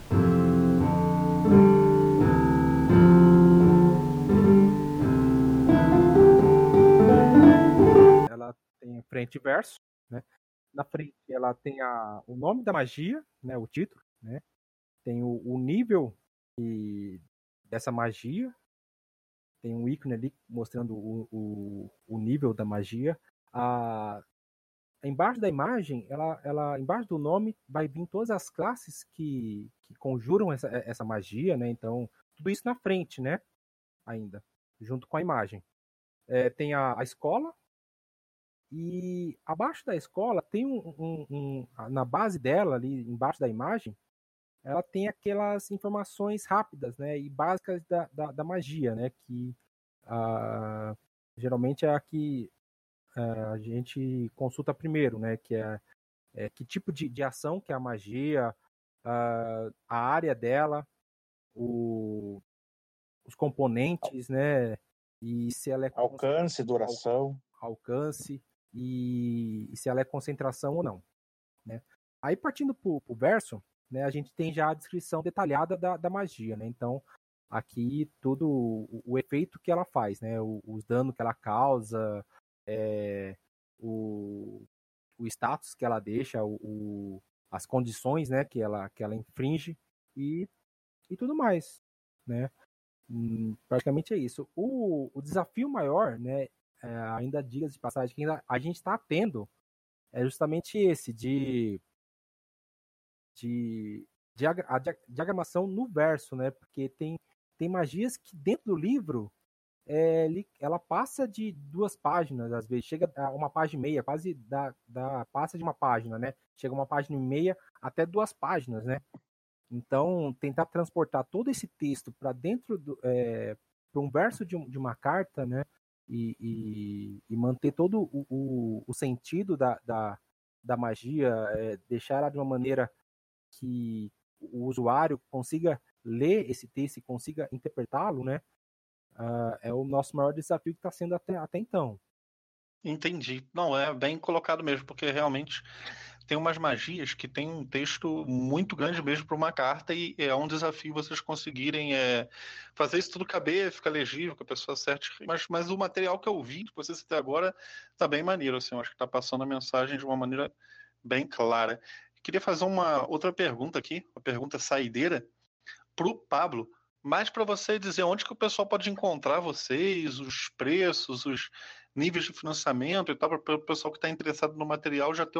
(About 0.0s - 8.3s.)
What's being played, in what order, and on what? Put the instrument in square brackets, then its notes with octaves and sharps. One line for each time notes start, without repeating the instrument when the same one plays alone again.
[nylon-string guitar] F2 C3 E3
F2 D3
A3
F2 D3 G3
D2 C3 E3
D2 C3 E3 F3
E2 D3
E2 D3 G3
A3
G3
D2 C3 E3
D2 C3 E3 E4
F4
G4
E2 D3 G4
G4
A3
E2 D3 B3
D4
E4
E2 D3 G4
A4
G4